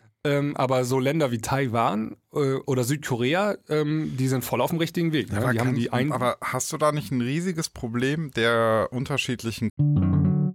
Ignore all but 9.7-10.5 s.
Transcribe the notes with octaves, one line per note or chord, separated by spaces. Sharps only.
D3
F#2
D#3
D3
F#3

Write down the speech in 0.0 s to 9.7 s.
Ähm, aber so Länder wie Taiwan äh, oder Südkorea, ähm, die sind voll auf dem richtigen Weg. Ne? Aber, die haben die ein aber hast du da nicht ein riesiges Problem der unterschiedlichen